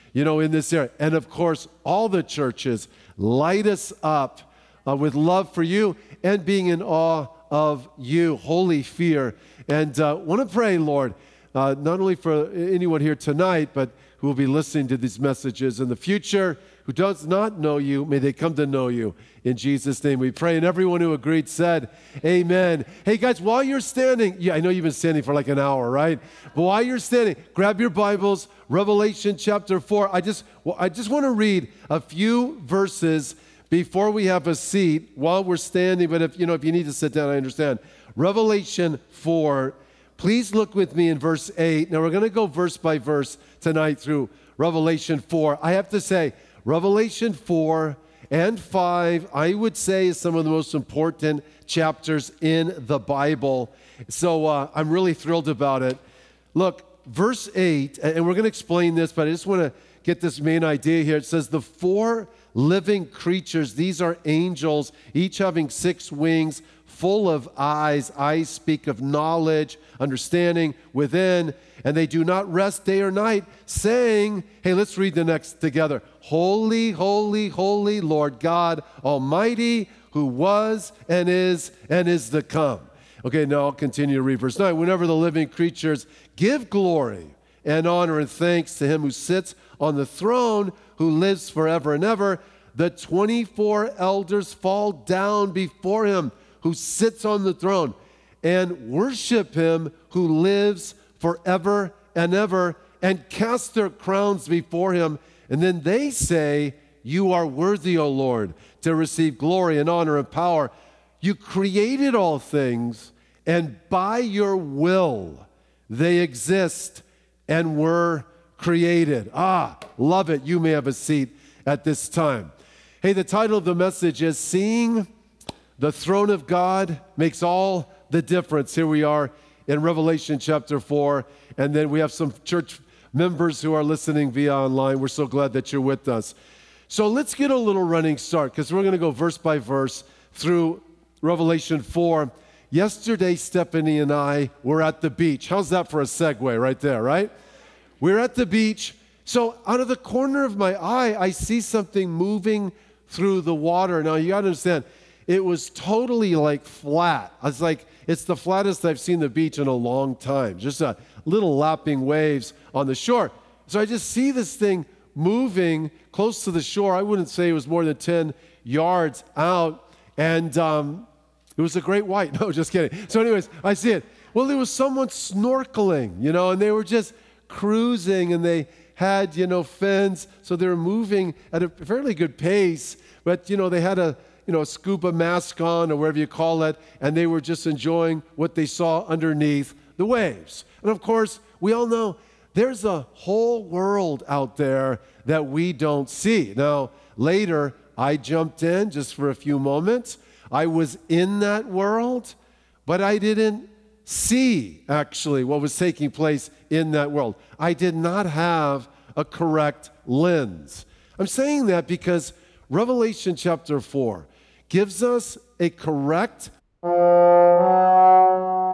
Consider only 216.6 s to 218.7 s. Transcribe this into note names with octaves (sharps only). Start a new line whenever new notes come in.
F3
F#3
F#3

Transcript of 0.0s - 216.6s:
you know, in this area. And of course, all the churches, light us up uh, with love for you and being in awe of you, holy fear. And uh, want to pray, Lord, uh, not only for anyone here tonight, but who will be listening to these messages in the future, who does not know you, may they come to know you. In Jesus' name we pray. And everyone who agreed said, Amen. Hey guys, while you're standing, yeah, I know you've been standing for like an hour, right? But while you're standing, grab your Bibles, Revelation chapter 4. I just, I just want to read a few verses before we have a seat while we're standing. But if you know, if you need to sit down, I understand. Revelation 4 Please look with me in verse 8. Now, we're going to go verse by verse tonight through Revelation 4. I have to say, Revelation 4 and 5, I would say, is some of the most important chapters in the Bible. So uh, I'm really thrilled about it. Look, verse 8, and we're going to explain this, but I just want to get this main idea here. It says, The four living creatures, these are angels, each having six wings full of eyes. Eyes speak of knowledge, understanding within, and they do not rest day or night, saying, Hey, let's read the next together. Holy, holy, holy Lord God Almighty, who was and is and is to come. Okay, now I'll continue to read verse 9. Whenever the living creatures give glory and honor and thanks to him who sits on the throne, who lives forever and ever, the 24 elders fall down before him who sits on the throne and worship him who lives forever and ever and cast their crowns before him. And then they say, You are worthy, O Lord, to receive glory and honor and power. You created all things, and by your will they exist and were created. Ah, love it. You may have a seat at this time. Hey, the title of the message is Seeing the throne of God makes all the difference. Here we are in Revelation chapter 4, and then we have some church members who are listening via online. We're so glad that you're with us. So let's get a little running start because we're going to go verse by verse through Revelation 4. Yesterday, Stephanie and I were at the beach. How's that for a segue right there, right? We're at the beach. So, out of the corner of my eye, I see something moving through the water. Now, you got to understand, it was totally like flat. I was like, it's the flattest I've seen the beach in a long time. Just a little lapping waves on the shore. So I just see this thing moving close to the shore. I wouldn't say it was more than 10 yards out. And um, it was a great white. No, just kidding. So, anyways, I see it. Well, there was someone snorkeling, you know, and they were just cruising and they had, you know, fins. So they were moving at a fairly good pace. But, you know, they had a, you know, a scuba mask on or whatever you call it, and they were just enjoying what they saw underneath the waves. And of course, we all know there's a whole world out there that we don't see. Now, later, I jumped in just for a few moments. I was in that world, but I didn't see actually what was taking place in that world. I did not have a correct lens. I'm saying that because Revelation chapter 4 gives us a correct